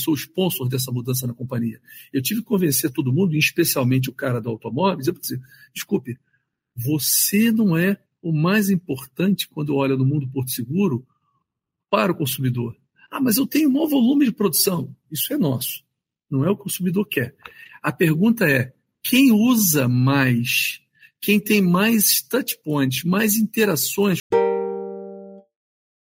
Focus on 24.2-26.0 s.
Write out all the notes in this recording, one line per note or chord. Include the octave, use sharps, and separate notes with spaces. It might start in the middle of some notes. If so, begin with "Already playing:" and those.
G3 G4 A#4